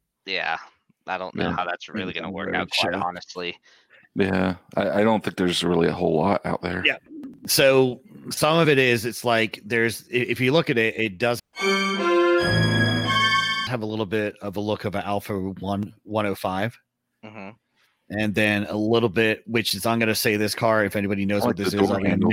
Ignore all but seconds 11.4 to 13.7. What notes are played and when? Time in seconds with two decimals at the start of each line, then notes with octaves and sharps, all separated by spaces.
11.57 G3 D6 G6 C#7
11.98 F4 C5
12.39 A1 E2 G#6
13.07 C#6 G6 A6